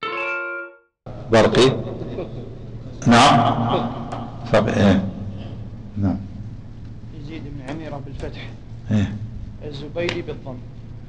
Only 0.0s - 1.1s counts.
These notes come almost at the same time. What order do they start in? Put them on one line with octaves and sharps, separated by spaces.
A4 F4 C#5 A5 A#4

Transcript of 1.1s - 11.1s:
برقي. نعم. طب إيه. نعم. يزيد بن عميرة بالفتح إيه. الزبيدي بالضم.